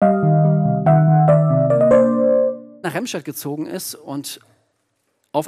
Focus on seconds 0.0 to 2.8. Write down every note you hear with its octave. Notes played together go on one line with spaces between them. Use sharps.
G3 D#5 F5
D#3
G3
C3
D#3 E5 F#5
D#3
D#3 D5 E5
C3
A#3 D5
D#5
D4 C5 D5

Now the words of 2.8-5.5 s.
nach Remscheid gezogen ist und auf